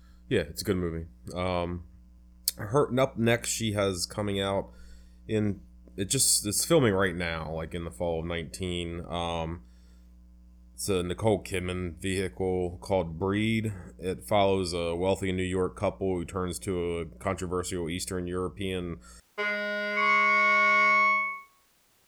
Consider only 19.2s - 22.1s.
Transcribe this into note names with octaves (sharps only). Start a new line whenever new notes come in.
G#3
C#6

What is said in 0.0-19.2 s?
Yeah it's a good movie. Um her up next she has coming out in it just it's filming right now like in the fall of 19 um it's a nicole kidman vehicle called breed. It follows a wealthy new york couple who turns to a controversial eastern european